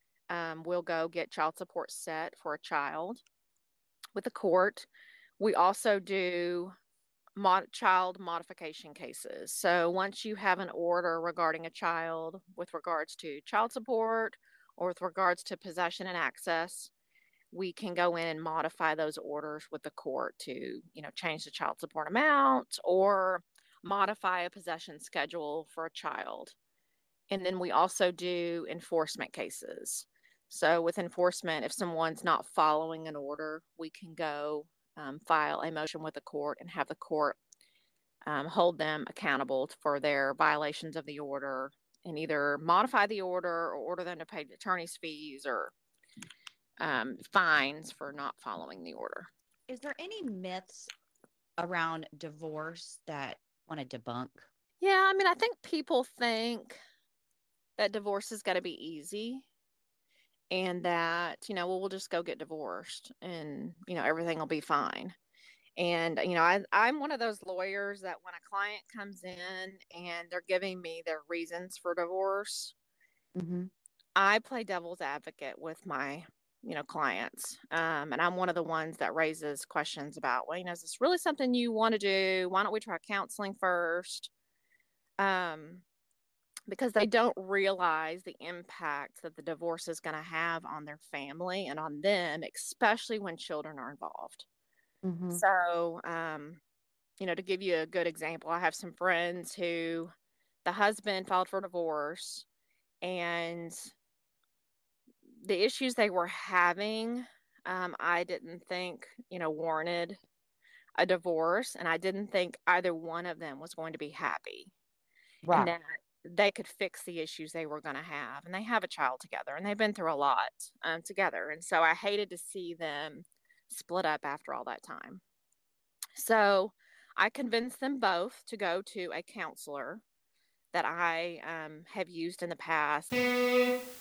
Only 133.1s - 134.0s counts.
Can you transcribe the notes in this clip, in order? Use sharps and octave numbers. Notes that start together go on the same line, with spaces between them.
B3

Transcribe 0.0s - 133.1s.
um, we'll go get child support set for a child with the court. We also do mod- child modification cases. So once you have an order regarding a child with regards to child support or with regards to possession and access, we can go in and modify those orders with the court to, you know, change the child support amount or modify a possession schedule for a child. And then we also do enforcement cases. So, with enforcement, if someone's not following an order, we can go um, file a motion with the court and have the court um, hold them accountable for their violations of the order and either modify the order or order them to pay attorney's fees or um, fines for not following the order. Is there any myths around divorce that want to debunk? Yeah, I mean, I think people think that divorce has got to be easy and that, you know, well, we'll just go get divorced and, you know, everything will be fine. And, you know, I, I'm one of those lawyers that when a client comes in and they're giving me their reasons for divorce, mm-hmm. I play devil's advocate with my, you know, clients. Um, and I'm one of the ones that raises questions about, well, you know, is this really something you want to do? Why don't we try counseling first? Um, because they don't realize the impact that the divorce is going to have on their family and on them, especially when children are involved. Mm-hmm. So, um, you know, to give you a good example, I have some friends who the husband filed for divorce and the issues they were having, um, I didn't think, you know, warranted a divorce. And I didn't think either one of them was going to be happy. Right. And that they could fix the issues they were going to have. And they have a child together and they've been through a lot um, together. And so I hated to see them split up after all that time. So I convinced them both to go to a counselor that I um, have used in the past.